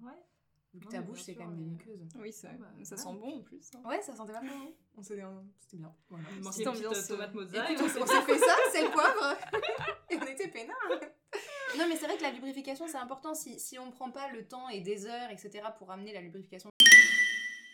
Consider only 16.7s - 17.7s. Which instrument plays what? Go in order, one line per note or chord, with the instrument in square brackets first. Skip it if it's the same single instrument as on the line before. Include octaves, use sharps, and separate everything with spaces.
[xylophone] G7
A#6
B6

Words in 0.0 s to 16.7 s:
Ouais. Vu que ta bouche, c'est quand même des muqueuses. Oui, c'est vrai. Bah, ça sent bon en plus. Hein. Ouais, ça sentait pas bon. On s'est C'était bien. Voilà. Petite tomate mozzarella. on s'est fait ça, c'est le poivre. Et on était peinards. Non, mais c'est vrai que la lubrification, c'est important. Si, si on prend pas le temps et des heures, etc., pour amener la lubrification